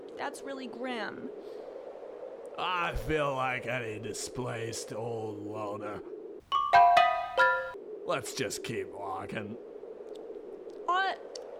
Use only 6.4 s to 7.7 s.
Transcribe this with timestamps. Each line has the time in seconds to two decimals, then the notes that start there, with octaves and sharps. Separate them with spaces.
6.52 C#6 D6
6.73 F5 G5 B5 G6
6.97 E5 F#5 D#6 B6 D#7 F#7
7.38 C5 B5 F6 G#6 A6